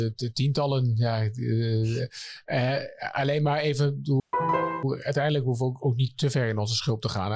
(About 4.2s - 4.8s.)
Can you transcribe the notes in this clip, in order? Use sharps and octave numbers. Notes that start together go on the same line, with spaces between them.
B4 B5
E3
B5
C5 C6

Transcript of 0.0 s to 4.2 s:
tientallen. Ja, eh, eh, alleen maar even,